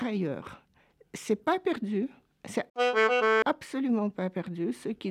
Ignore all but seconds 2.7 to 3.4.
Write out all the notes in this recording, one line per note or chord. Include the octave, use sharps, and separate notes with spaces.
B3
A3
B3
A3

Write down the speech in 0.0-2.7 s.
ailleurs. C'est pas perdu, c'est